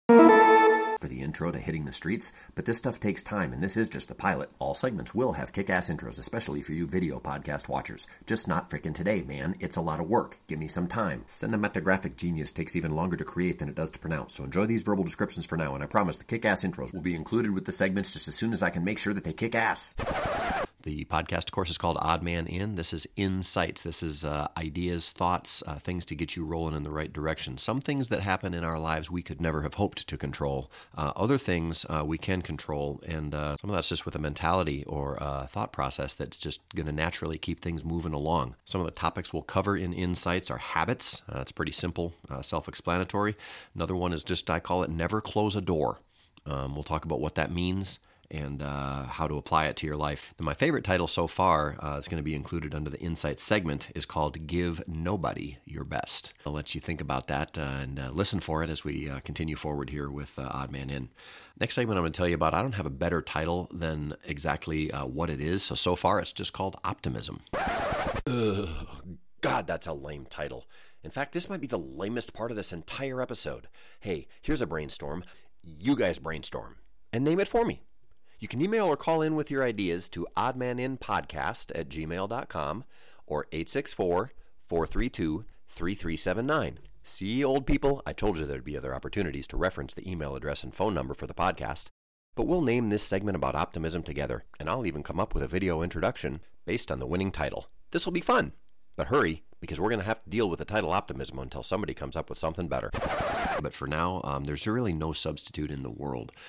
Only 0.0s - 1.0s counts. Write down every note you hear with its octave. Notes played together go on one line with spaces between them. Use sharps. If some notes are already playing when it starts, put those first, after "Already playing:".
A#3
E4
A4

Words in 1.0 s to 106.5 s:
for the intro to Hitting the Streets, but this stuff takes time, and this is just the pilot. All segments will have kick ass intros, especially for you video podcast watchers. Just not frickin' today, man. It's a lot of work. Give me some time. Cinematographic genius takes even longer to create than it does to pronounce, so enjoy these verbal descriptions for now, and I promise the kick ass intros will be included with the segments just as soon as I can make sure that they kick ass. The podcast, course, is called Odd Man In. This is insights. This is uh, ideas, thoughts, uh, things to get you rolling in the right direction. Some things that happen in our lives we could never have hoped to control. Uh, other things uh, we can control, and uh, some of that's just with a mentality or a thought process that's just going to naturally keep things moving along. Some of the topics we'll cover in insights are habits. Uh, it's pretty simple, self-explanatory. Another one is just I call it never close a door. Um, we'll talk about what that means and uh, how to apply it to your life. And my favorite title so far, uh, that's going to be included under the Insights segment, is called Give Nobody Your Best. I'll let you think about that uh, and uh, listen for it as we uh, continue forward here with uh, Odd Man In. Next segment I'm going to tell you about, I don't have a better title than exactly what it is. So, so far, it's just called Optimism. Ugh, God, that's a lame title. In fact, this might be the lamest part of this entire episode. Hey, here's a brainstorm. You guys brainstorm and name it for me. You can email or call in with your ideas to oddmaninpodcast at gmail.com or 864 432 3379. See, old people, I told you there'd be other opportunities to reference the email address and phone number for the podcast. But we'll name this segment about optimism together, and I'll even come up with a video introduction based on the winning title. This will be fun. But hurry, because we're going to have to deal with the title optimism until somebody comes up with something better. But for now, um, there's really no substitute in the world